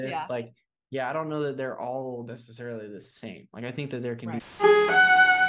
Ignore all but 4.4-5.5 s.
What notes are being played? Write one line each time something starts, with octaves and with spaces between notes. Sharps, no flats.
G#4
F#5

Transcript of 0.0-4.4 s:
a this. yeah. Like, yeah, I don't know that they're all necessarily the same. Like, I think that there can Right.